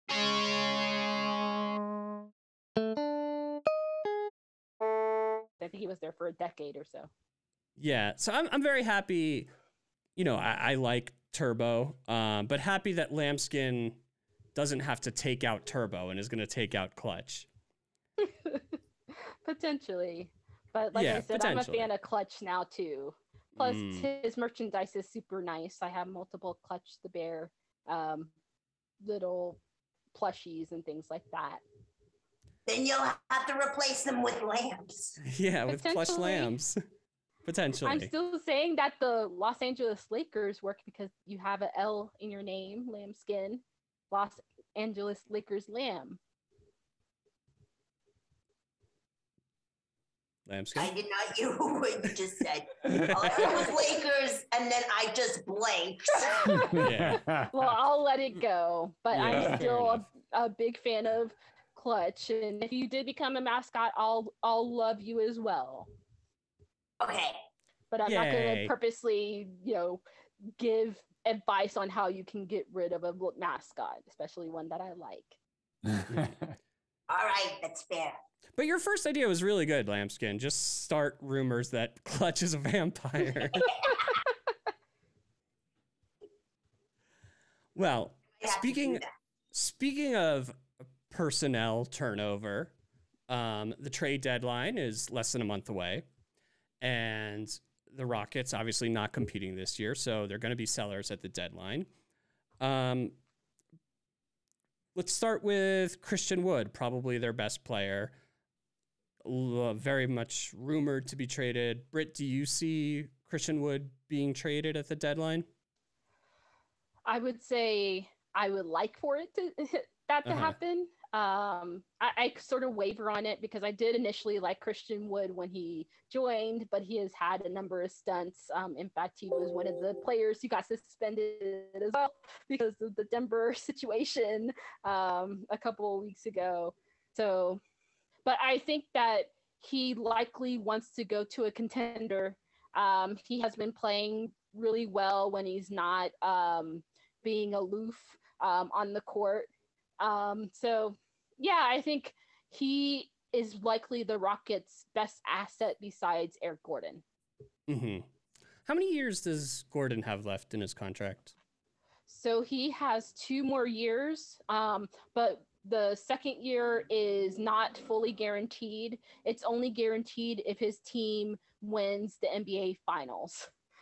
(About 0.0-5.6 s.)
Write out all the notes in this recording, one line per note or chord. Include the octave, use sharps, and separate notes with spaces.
G#3 G#4 C#5
A3
D4
D#5
G#4
A3